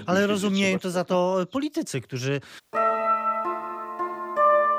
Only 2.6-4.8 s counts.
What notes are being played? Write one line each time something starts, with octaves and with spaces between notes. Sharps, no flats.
A3 D#5 E5
F4
F4
D5